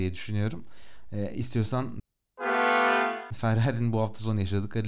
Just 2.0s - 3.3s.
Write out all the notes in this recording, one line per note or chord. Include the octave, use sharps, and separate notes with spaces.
A3 B3 F4 G4 B4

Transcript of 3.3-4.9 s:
Ferrari'nin bu hafta sonu yaşadıkları